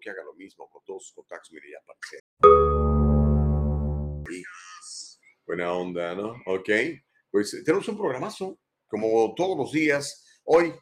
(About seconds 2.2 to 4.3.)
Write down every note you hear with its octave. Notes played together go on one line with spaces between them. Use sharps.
D2 G#4 B4 D#6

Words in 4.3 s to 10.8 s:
ahí. Buena onda, ¿no? Ok. Pues tenemos un programazo, como todos los días. Hoy,